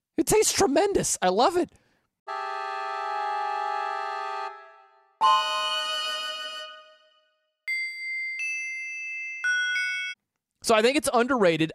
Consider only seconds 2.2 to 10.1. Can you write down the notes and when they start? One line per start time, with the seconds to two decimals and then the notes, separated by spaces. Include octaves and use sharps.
2.28 G4 G#4 E5 G#5 A5
5.21 D#5 A5 C6 F#6
7.68 C7
8.39 E7
9.44 F#6
9.75 C#7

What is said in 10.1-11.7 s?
So I think it's underrated.